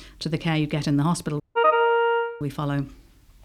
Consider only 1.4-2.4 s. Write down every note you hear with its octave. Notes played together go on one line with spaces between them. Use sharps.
A#4
D#5
A#4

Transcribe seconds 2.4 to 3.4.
We follow